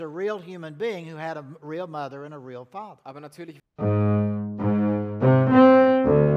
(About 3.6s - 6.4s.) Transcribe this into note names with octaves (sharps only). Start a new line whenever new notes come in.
G#2
G#2
C3
C4
D2